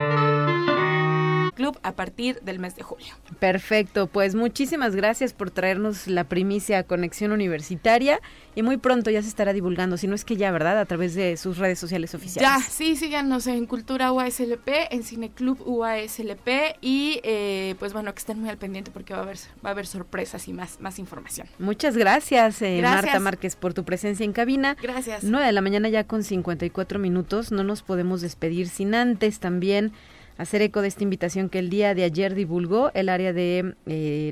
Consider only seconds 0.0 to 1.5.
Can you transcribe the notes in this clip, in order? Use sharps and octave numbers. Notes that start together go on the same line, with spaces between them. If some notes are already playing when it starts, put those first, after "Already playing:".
Already playing: D3 D4
A#4
A4
F4
D4
D#3 D#4 F#4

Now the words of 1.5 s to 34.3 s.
Club a partir del mes de julio. Perfecto, pues muchísimas gracias por traernos la primicia a Conexión Universitaria y muy pronto ya se estará divulgando, si no es que ya, ¿verdad? A través de sus redes sociales oficiales. Ya, sí, síganos en Cultura UASLP, en Cine Club UASLP y eh, pues bueno, que estén muy al pendiente porque va a haber, va a haber sorpresas y más, más información. Muchas gracias, eh, Gracias. Marta Márquez, por tu presencia en cabina. Gracias. 9 de la mañana ya con 54 minutos. No nos podemos despedir sin antes también hacer eco de esta invitación que el día de ayer divulgó el área de eh,